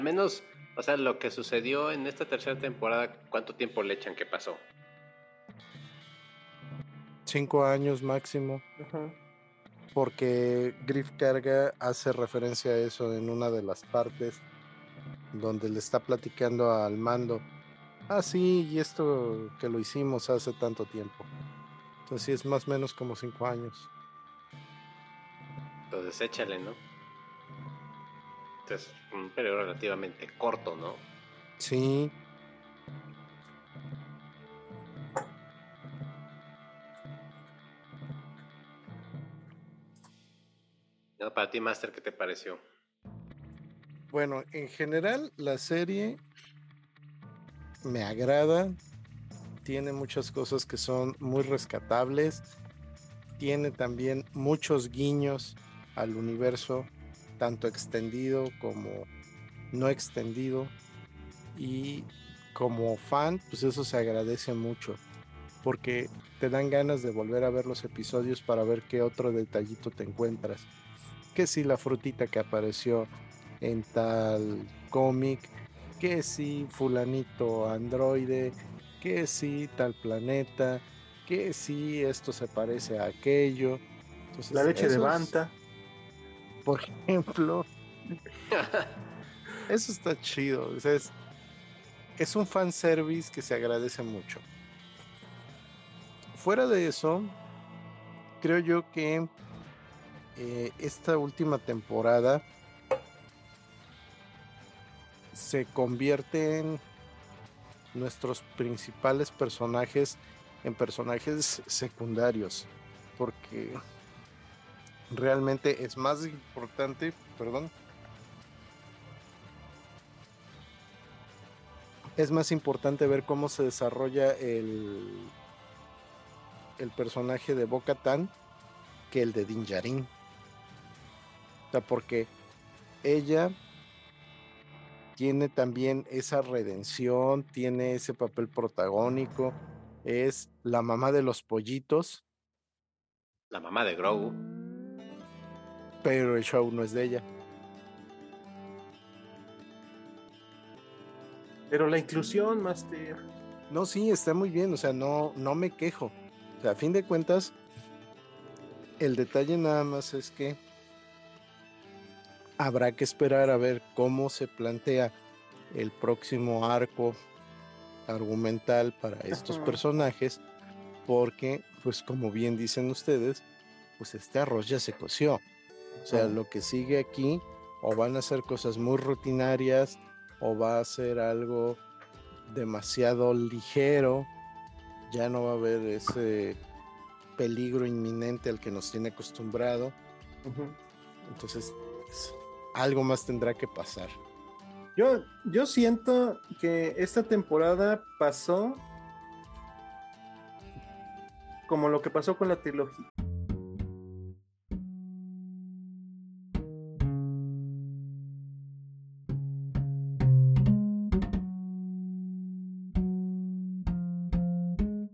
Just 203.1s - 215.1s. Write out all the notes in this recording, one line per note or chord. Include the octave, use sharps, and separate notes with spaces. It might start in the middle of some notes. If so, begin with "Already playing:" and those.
F2
F#2
F#2
F#3
D#3
C#3
C#3
C#3
C3
F#3
G#3
F#3
F3
F#3
F#3
F3
F3
G#3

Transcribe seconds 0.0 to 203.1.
menos, o sea, lo que sucedió en esta tercera temporada, ¿cuánto tiempo le echan que pasó? Cinco años máximo. Ajá. Porque Griff Carga hace referencia a eso en una de las partes donde le está platicando al mando. Ah, sí, y esto que lo hicimos hace tanto tiempo. Entonces sí es más o menos como cinco años. Entonces échale, ¿no? Entonces, un periodo relativamente corto, ¿no? Sí, No, para ti, Master, ¿qué te pareció? Bueno, en general la serie me agrada, tiene muchas cosas que son muy rescatables, tiene también muchos guiños al universo, tanto extendido como no extendido, y como fan, pues eso se agradece mucho, porque te dan ganas de volver a ver los episodios para ver qué otro detallito te encuentras. Que si la frutita que apareció en tal cómic, que si fulanito androide, que si tal planeta, que si esto se parece a aquello. Entonces, La leche de es- Banta. por ejemplo. Eso está chido. o sea, es, es un fanservice que se agradece mucho. Fuera de eso, creo yo que eh, esta última temporada se convierte en nuestros principales personajes en personajes secundarios. Porque realmente es más importante, perdón, es más importante ver cómo se desarrolla el, el personaje de Boca Tan que el de Din Djarin. O sea, porque ella tiene también esa redención, tiene ese papel protagónico, es la mamá de los pollitos, La mamá de Grogu. pero el show no es de ella. Pero la inclusión, Master. No, sí, está muy bien, o sea, no, no me quejo. O sea, a fin de cuentas, el detalle nada más es que habrá que esperar a ver cómo se plantea el próximo arco argumental para estos Ajá. personajes, porque, pues como bien dicen ustedes, pues este arroz ya se coció. O sea, Ajá. lo que sigue aquí, o van a ser cosas muy rutinarias, o va a ser algo demasiado ligero, ya no va a haber ese peligro inminente al que nos tiene acostumbrado, entonces algo más tendrá que pasar. Yo, yo siento que esta temporada pasó como lo que pasó con la trilogía,